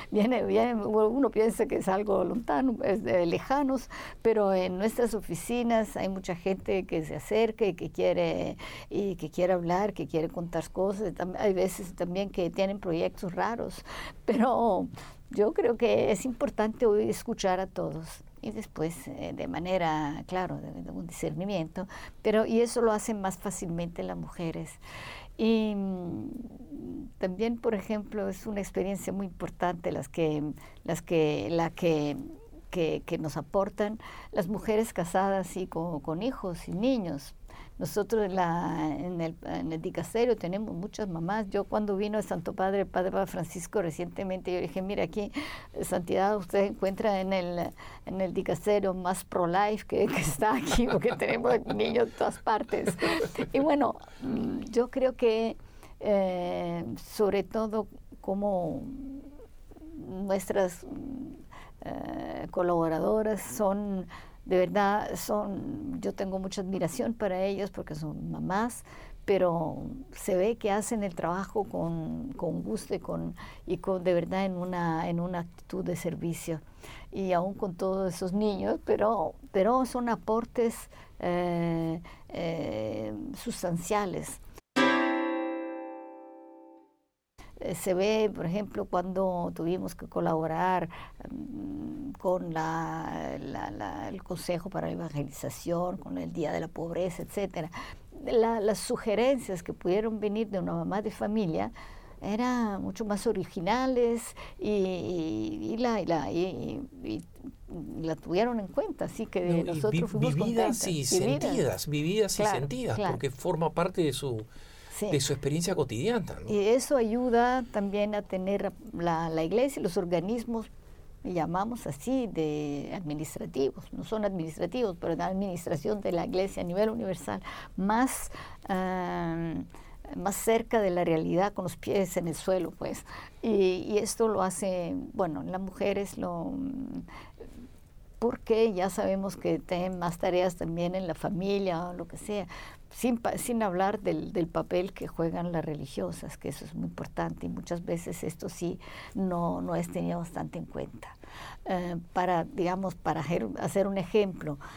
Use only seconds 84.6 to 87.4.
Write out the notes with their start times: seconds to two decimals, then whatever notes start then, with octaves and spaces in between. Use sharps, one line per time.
84.76 C4 D4 E4 G4 C5 C#5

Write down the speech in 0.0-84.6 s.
viene, uno piensa que es algo lontano, es lejanos, pero en nuestras oficinas hay mucha gente que se acerca y que quiere y que quiere hablar, que quiere contar cosas, hay veces también que tienen proyectos raros, pero yo creo que es importante hoy escuchar a todos y después eh, de manera, claro, de, un discernimiento, pero y eso lo hacen más fácilmente las mujeres. Y mm, también, por ejemplo, es una experiencia muy importante las que, las que, la que, que, nos aportan las mujeres casadas y con hijos y niños, nosotros en, la, en, el, en el dicasterio tenemos muchas mamás. Yo cuando vino el Santo Padre, el Padre Francisco recientemente, yo dije, mira aquí, Santidad, usted encuentra en el, en el más pro-life que, está aquí, porque tenemos niños de todas partes. Y bueno, yo creo que eh, sobre todo como nuestras eh, colaboradoras son de verdad son, yo tengo mucha admiración para ellos porque son mamás, pero se ve que hacen el trabajo con, gusto y, con, y con, de verdad en una, en una actitud de servicio. Y aún con todos esos niños, pero, pero son aportes eh, eh, sustanciales.